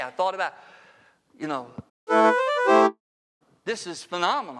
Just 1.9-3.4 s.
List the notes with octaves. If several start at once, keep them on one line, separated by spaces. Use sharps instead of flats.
A3 E4 A4 B4
B4
C5
D5
B4
A3 E4 G4 C5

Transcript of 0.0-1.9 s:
I thought about, you know,